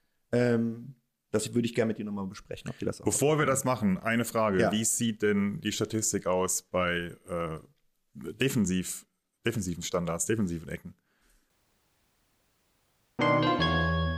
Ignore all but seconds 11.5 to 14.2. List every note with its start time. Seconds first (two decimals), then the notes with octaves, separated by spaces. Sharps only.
13.19 B2 D#3 D4 C6
13.43 F4 C5
13.59 E2 C#5 G#6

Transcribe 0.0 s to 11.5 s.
Ähm, das würde ich gerne mit dir nochmal besprechen, ob dir das auch Bevor wir das machen, eine Frage. Ja. Wie sieht denn die Statistik aus bei äh, defensiv, defensiven Standards, defensiven Ecken?